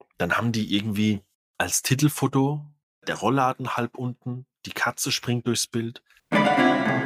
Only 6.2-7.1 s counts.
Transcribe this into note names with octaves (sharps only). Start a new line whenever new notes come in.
D#2 D3 G#3 D5 B5
F5 F#5
C4 D4 E4 F4 C#5
C2
A2 C3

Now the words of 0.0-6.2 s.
dann haben die irgendwie als Titelfoto der Rollladen halb unten, die Katze springt durchs Bild,